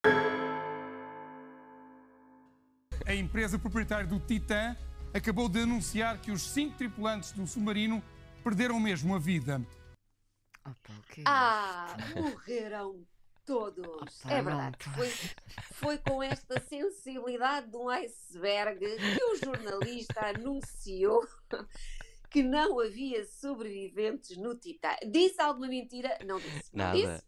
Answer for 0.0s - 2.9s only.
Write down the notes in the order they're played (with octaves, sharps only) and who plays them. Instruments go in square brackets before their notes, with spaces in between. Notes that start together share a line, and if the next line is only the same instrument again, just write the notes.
[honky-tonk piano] G#1 A4 G#6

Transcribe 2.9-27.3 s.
A empresa proprietária do Titan acabou de anunciar que os cinco tripulantes do submarino perderam mesmo a vida. Opa, o que é Ah, morreram todos. Opa, é verdade. Foi, foi com esta sensibilidade de um iceberg que o jornalista anunciou que não havia sobreviventes no Titã. Disse alguma mentira? Não disse. Nada, disse.